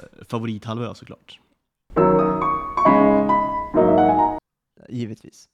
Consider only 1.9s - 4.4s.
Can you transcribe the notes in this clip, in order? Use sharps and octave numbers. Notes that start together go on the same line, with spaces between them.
F#2 D#3 F#3 E6
D#6
C#6
C#6
C#3 G#3 D#4 B5
B5
G#2 F#3 A#3 D#4
E5
F#5
G#5
A#5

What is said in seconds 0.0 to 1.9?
favorithalvö såklart.